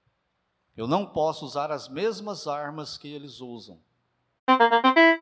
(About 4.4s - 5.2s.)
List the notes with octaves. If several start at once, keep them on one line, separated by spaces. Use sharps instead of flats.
C4
A#3
A#3
C4
E4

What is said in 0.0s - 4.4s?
Eu não posso usar as mesmas armas que eles usam.